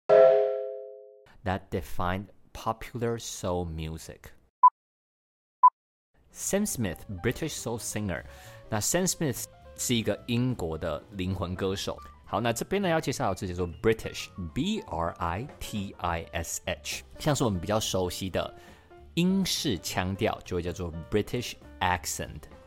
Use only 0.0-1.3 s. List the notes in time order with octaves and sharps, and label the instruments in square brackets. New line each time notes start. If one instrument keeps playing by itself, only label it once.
[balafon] G#4 C5 D#5 E5 F#5